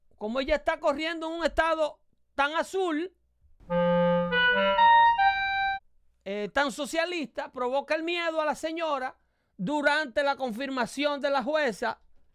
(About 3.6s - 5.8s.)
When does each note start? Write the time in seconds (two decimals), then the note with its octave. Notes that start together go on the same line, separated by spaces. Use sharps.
3.70 F3
4.31 B4
4.53 G3
4.78 A#5
5.18 G5